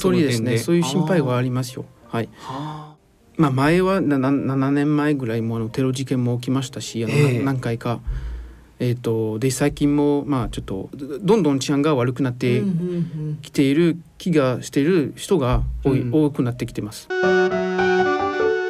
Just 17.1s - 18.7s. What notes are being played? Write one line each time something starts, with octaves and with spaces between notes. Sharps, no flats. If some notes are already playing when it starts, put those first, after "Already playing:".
Already playing: F#4
F#3 D5
F#3 E5
F#4 G5
F#5
D4
G4
F#4
A4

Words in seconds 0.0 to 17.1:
その通りですね。点そういう心配はありりますよ。はい。は まあ、前はなな7年前ぐらいもあのテロ事件も起きましたしあの、ええ。何回か、えー、とで最近もまあちょっとどんどん治安が悪くなってきている気がしている人が多い、うん多くなってきてます。